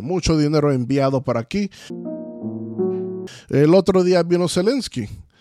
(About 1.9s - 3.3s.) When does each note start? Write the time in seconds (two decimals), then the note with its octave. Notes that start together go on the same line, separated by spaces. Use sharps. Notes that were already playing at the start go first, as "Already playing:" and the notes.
Already playing: F3 A#3
2.05 D#4
2.41 A2
2.78 F#3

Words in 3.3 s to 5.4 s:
El otro día vino Zelensky.